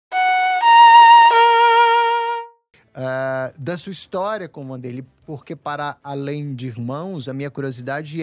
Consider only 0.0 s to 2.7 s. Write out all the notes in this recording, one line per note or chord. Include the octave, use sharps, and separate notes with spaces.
F#5
A#5
A#4